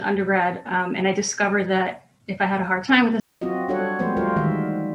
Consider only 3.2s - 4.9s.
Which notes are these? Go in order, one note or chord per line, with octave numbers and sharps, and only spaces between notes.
F#3 C4 F4 F#4 D#5
G3 D4 F#4 A4 C#5 F#5
F3 G#3 A3 C4 B4 C5
G3 F4 F#4 A#4 C5
D#3 E3 G3 G#3 E5